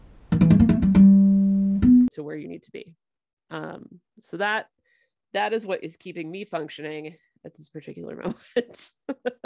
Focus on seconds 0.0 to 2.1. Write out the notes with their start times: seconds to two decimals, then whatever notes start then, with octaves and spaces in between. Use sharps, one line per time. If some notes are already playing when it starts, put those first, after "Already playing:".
0.32 D#3
0.41 E3
0.50 G#3
0.60 A#3
0.69 A3
0.82 G3
0.95 G3
1.82 B3